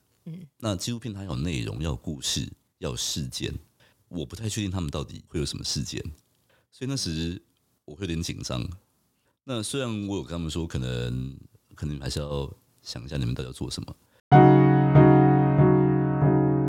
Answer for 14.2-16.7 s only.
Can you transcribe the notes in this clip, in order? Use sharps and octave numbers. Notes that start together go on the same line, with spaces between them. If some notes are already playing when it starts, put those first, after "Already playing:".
C#3 F#3 D#4 F#5
C#3 F#3 D#4
C#3 F#3 D#4
C#3 F#3 D#4